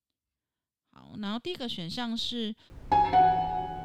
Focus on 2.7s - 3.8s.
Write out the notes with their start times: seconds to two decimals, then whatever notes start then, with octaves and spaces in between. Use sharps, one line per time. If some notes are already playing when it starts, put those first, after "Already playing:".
2.92 G#5
3.13 F#5